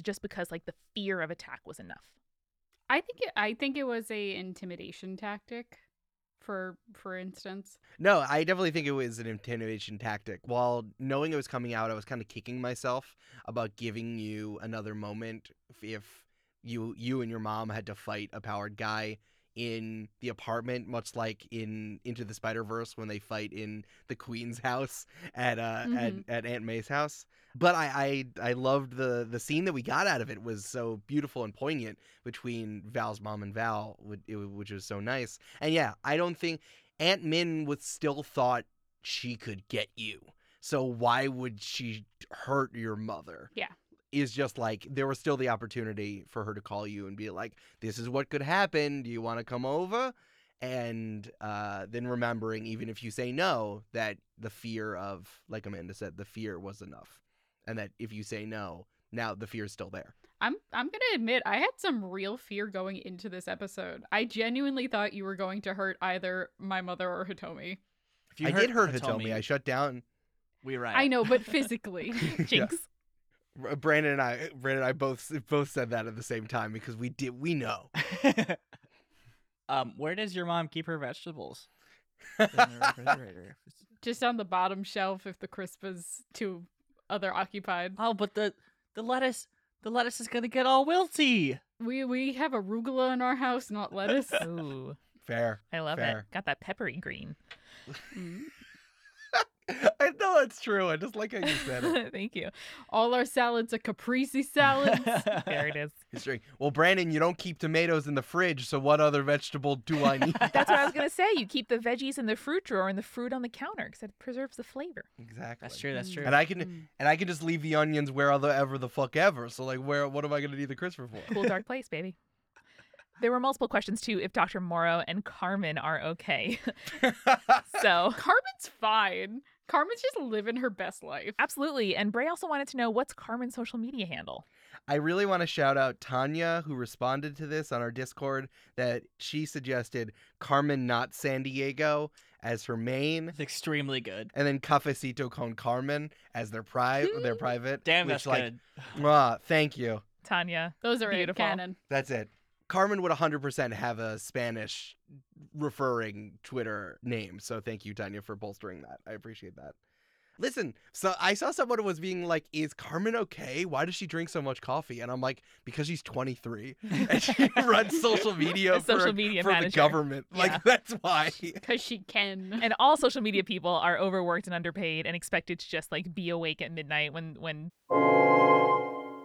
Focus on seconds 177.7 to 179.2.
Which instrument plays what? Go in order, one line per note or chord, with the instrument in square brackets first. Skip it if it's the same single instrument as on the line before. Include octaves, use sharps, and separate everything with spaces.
[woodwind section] B2 D3 F3 C#4 C6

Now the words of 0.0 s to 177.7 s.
just because like the fear of attack was enough. I think it, I think it was a intimidation tactic. For for instance, No, I definitely think it was an intimidation tactic. While knowing it was coming out, I was kind of kicking myself about giving you another moment if, you you and your mom had to fight a powered guy in the apartment, much like in Into the Spider Verse when they fight in the Queen's house at uh Mhm. at, at Aunt May's house. But I, I I loved the the scene that we got out of it was so beautiful and poignant between Val's mom and Val, which, which was so nice. And yeah, I don't think Aunt Min would still thought she could get you. So why would she hurt your mother? Yeah. Is just like there was still the opportunity for her to call you and be like, "This is what could happen. Do you want to come over?" And uh, then remembering, even if you say no, that the fear of, like Amanda said, the fear was enough, and that if you say no, now the fear is still there. I'm I'm gonna admit I had some real fear going into this episode. I genuinely thought you were going to hurt either my mother or Hitomi. If you I did hurt Hitomi. I shut down. we right. I know, but physically. Jinx. R- Brandon and I, Brandon and I both both said that at the same time because we did we know. um, where does your mom keep her vegetables? In the refrigerator. Just on the bottom shelf if the crisp is too other occupied. oh, but the the lettuce the lettuce is gonna get all wilty. We we have arugula in our house, not lettuce. Ooh, Fair. I love Fair. it. Got that peppery green. Mm. know it's true. I just like how you said it. Thank you. All our salads are caprese salads. There it is. History. Well, Brandon, you don't keep tomatoes in the fridge, so what other vegetable do I need? That's what I was gonna say. You keep the veggies in the fruit drawer and the fruit on the counter because it preserves the flavor. exactly. That's true. That's true. And I can and I can just leave the onions wherever the fuck ever. So like, where what am I gonna need the crisper for? Cool dark place, baby. There were multiple questions too if Dr. Morrow and Carmen are okay. so Carmen's fine. Carmen's just living her best life. absolutely. And Bray also wanted to know what's Carmen's social media handle. I really want to shout out Tanya, who responded to this on our Discord, that she suggested Carmen, not San Diego, as her main, it's extremely good. and then Cafecito con Carmen as their pri- their private. Damn, which, that's like, good. Ah, thank you. Tanya. Those are Beautiful. it, canon. That's it. Carmen would 100% have a Spanish referring Twitter name. So thank you, Tanya, for bolstering that. I appreciate that. Listen, so I saw someone was being like, Is Carmen okay? Why does she drink so much coffee? And I'm like, Because she's 23 and she runs social media A for, social media for the manager. government. Like, Yeah. that's why. Because she can. And all social media people are overworked and underpaid and expected to just like be awake at midnight when when